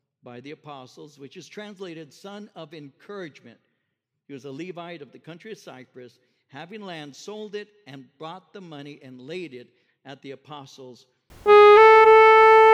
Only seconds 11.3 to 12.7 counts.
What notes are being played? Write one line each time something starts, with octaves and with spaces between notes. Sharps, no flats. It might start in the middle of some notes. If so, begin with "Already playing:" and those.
G#4
A4
A4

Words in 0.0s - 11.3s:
by the apostles, which is translated son of encouragement. He was a Levite of the country of Cyprus, having land, sold it, and brought the money and laid it at the apostles'